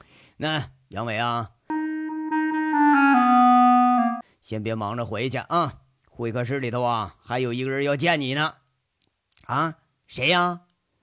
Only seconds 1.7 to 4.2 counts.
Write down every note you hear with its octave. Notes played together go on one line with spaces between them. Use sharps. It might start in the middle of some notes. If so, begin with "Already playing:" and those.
Already playing: D#4
D#4
D#4
D#4
D4
C#4
B3
A#3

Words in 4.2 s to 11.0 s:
先别忙着回去啊，会客室里头啊还有一个人要见你呢。啊，谁呀？”